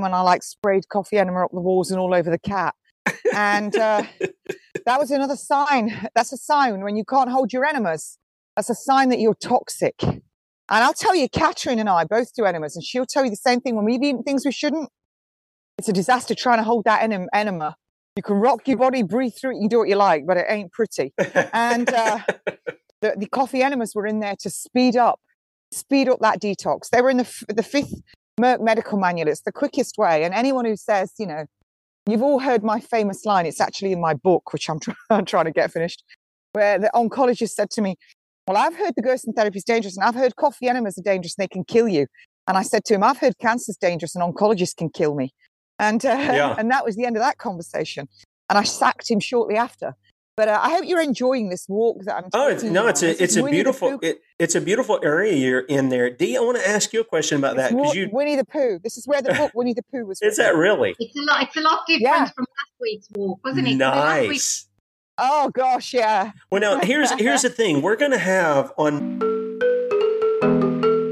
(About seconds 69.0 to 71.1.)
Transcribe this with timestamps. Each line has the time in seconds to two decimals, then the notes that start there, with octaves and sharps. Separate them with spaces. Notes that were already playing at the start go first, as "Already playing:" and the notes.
Already playing: G3 B3 D#4
69.21 A4
69.61 B4
69.91 G#4
70.01 A4
70.22 A4
70.41 E3 G#3 B3 G#4
70.62 G4
70.83 A4